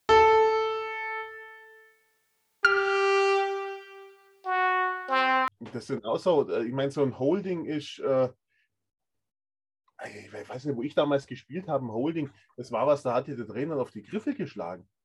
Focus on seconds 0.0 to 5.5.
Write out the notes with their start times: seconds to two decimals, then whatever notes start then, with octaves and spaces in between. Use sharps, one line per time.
0.09 A4
2.65 G4 F6
4.46 F#4
5.09 C4